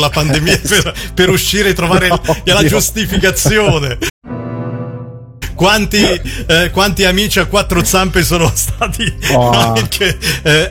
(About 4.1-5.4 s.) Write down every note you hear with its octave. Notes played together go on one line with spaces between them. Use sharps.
F1 A#2 E3 B3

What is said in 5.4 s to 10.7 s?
Quanti, eh, quanti amici a quattro zampe sono stati Oh. anche eh,